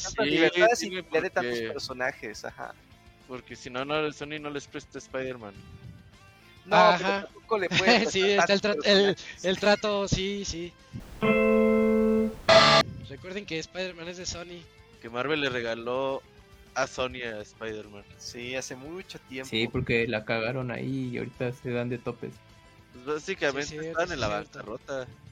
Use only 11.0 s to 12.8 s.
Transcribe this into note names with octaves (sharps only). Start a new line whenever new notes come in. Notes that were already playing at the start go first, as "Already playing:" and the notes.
A3 C5 E5
A2 D3 E5 G#5